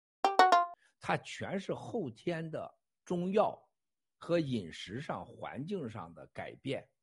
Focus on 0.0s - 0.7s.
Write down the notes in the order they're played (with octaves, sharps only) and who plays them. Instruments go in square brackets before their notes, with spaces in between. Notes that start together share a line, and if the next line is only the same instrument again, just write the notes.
[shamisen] G4
F#4
F4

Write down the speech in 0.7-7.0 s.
它全是后天的中药和饮食上、环境上的改变